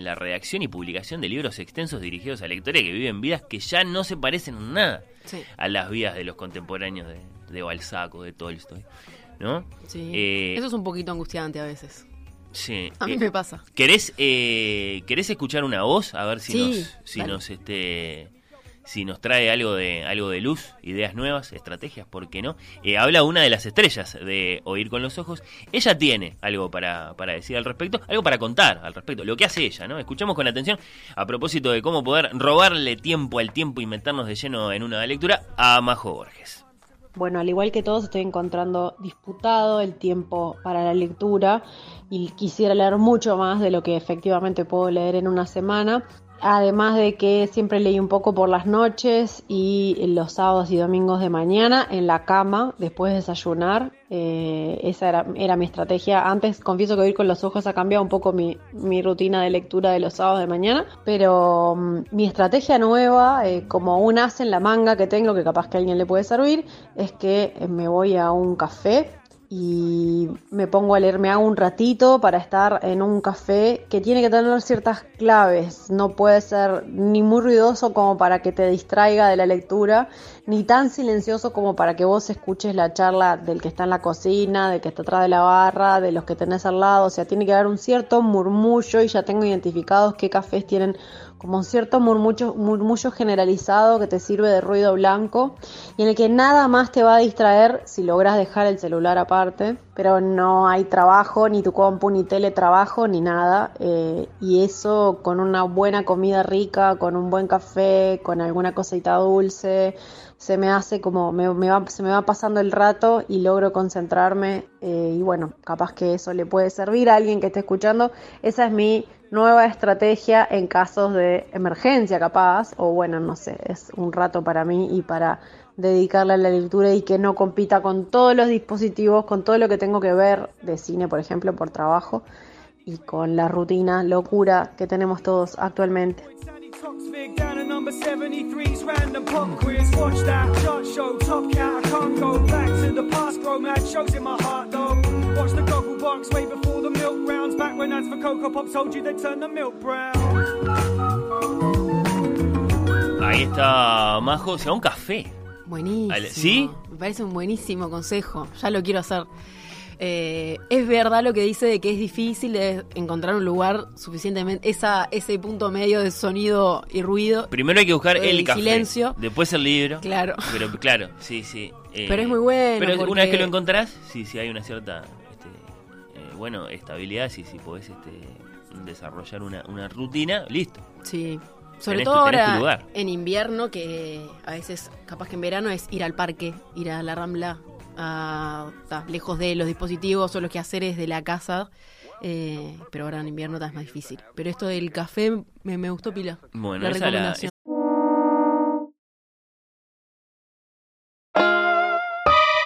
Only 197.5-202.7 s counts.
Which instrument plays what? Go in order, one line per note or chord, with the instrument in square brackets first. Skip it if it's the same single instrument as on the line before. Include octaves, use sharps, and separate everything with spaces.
[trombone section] B3 D4 D#4
[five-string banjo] G#3 F4 [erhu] F5
[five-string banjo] D5 [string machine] D#5 B5 D6 [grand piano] D#6